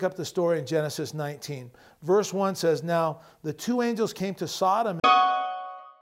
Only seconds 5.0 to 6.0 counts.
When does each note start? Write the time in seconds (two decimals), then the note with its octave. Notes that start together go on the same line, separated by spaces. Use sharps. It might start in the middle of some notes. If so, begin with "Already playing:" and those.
5.04 C#5 D#5 F#5 C#6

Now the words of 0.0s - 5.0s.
up the story in Genesis 19. Verse 1 says, Now the two angels came to Sodom